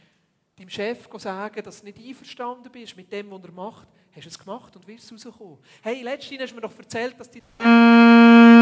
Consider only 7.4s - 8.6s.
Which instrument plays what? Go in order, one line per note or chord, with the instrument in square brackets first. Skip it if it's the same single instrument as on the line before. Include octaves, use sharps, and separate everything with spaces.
[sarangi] A#3